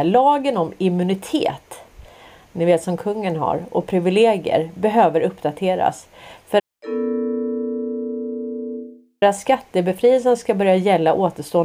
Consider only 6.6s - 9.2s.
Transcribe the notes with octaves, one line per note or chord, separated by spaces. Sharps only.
B3 C#4 E4 A4 A#4 D5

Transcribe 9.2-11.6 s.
att skattebefrielsen ska börja gälla återstår